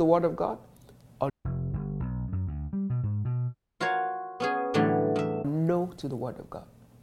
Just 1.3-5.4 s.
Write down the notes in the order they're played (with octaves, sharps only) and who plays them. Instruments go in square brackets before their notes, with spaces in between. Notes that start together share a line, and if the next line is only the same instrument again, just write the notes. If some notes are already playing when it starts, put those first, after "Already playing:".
[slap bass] F1
G1
B1
F#2
D2
G3
B2
G#2
B2
[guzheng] F4 F#4 A#4 C#5 F5
B3 C#4 G#4
A2 D3 E3 F#3 G3 A3
E2 E5